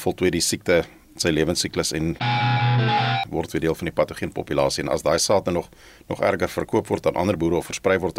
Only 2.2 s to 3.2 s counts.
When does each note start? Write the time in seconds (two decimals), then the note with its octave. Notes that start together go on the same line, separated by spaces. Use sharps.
2.21 B2 F#5 G#5
2.40 B2
2.59 B2
2.78 A3
2.88 G#5
2.97 B2 F5 G5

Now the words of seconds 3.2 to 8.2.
word weer deel van die patogeen populasie en as daai saad nog nog erger verkoop word aan ander boere of versprei word